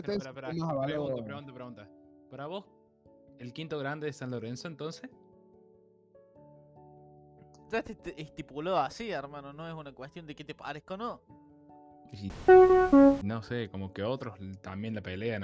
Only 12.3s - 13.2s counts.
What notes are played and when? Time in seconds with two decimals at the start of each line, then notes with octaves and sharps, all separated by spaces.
12.48 F#4
12.70 F#4
12.93 C#4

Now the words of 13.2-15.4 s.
no sé, como que otros también la pelean